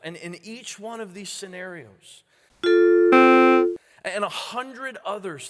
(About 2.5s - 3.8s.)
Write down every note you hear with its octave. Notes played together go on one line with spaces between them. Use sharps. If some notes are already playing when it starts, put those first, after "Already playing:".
F4 A4
C4